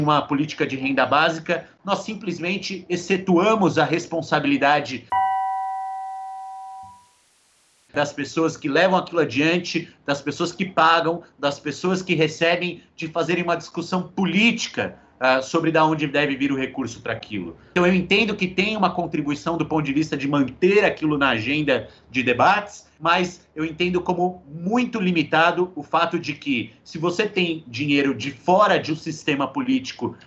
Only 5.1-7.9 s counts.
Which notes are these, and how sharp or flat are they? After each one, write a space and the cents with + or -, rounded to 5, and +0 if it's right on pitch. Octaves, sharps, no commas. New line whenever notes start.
G5 -40 B5 -15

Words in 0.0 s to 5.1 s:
uma política de renda básica, nós simplesmente excetuamos a responsabilidade